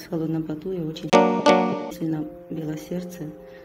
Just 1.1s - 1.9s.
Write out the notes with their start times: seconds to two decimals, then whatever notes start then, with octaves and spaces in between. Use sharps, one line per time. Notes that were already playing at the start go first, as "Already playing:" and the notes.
1.13 F#3 A#3 D4
1.46 F#3 A#3 D4